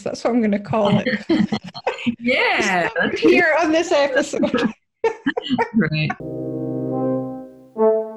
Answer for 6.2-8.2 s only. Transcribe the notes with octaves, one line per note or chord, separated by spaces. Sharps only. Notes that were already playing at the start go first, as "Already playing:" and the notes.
Already playing: C2 C3 D#3
C4
A3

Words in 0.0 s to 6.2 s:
That's what I'm going to call it. yeah. Here on this episode. right.